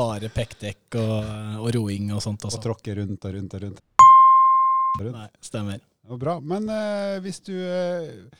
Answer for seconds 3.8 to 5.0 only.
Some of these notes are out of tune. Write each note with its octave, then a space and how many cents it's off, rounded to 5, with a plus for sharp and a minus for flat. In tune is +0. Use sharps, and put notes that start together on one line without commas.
C6 +15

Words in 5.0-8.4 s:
og rundt. Nei, stemmer. Det bra. Men eh, hvis du eh,